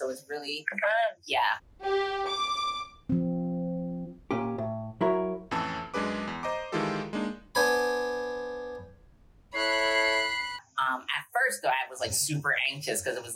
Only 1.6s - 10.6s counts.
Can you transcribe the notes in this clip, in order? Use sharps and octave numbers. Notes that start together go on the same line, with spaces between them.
G4
D6
F3 C4
A#2 C#4 G4
A2
F#3 E4 A#4 C#5
F2 A2 E3 C#4 A5 E6
F#2 G#3 D4 G#4 B4 D6
E2
C5 D#5 A#5 D6
D#3 E3 G#3 F4 G4 A4
G#3 A#3 D4 D#4
B3 D4 C5 G#5 B5
E4 A4 C#5 B5 F#6 C7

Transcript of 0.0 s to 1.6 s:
So it was really yeah.